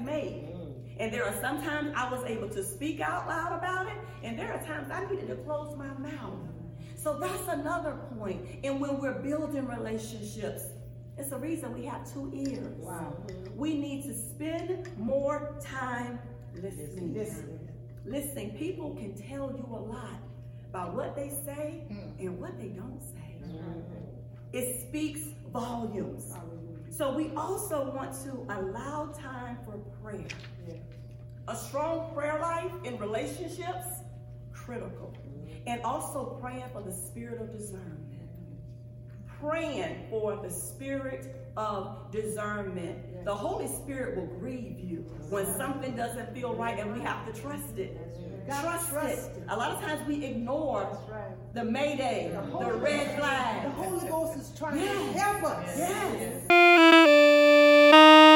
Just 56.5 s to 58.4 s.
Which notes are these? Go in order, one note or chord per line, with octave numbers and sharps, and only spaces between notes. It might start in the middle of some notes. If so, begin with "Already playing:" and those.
Already playing: F4
E4
E4
D4
D#4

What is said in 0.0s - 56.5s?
make. Mm. And there are sometimes I was able to speak out loud about it, and there are times I needed to close my mouth. So that's another point. And when we're building relationships, it's the reason we have two ears. Wow. We need to spend more time listening. Listening. Listening. People can tell you a lot about what they say hmm. and what they don't say. Mm-hmm. It speaks volumes. So we also want to allow time for prayer. A strong prayer life in relationships, critical. And also praying for the spirit of discernment. Praying for the spirit of discernment. The Holy Spirit will grieve you when something doesn't feel right and we have to trust it. Trust trust it. it. A lot of times we ignore right. the mayday, the red The flag. The Holy Ghost is trying Yes. to help us. Yes.